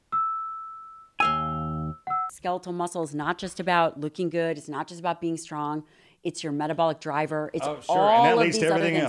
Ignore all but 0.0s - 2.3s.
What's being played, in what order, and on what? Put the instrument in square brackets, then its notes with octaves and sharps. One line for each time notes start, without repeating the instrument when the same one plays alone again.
[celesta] E6
[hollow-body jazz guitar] D#2 F5 G#5 [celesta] E6 G7
[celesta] F#5 E6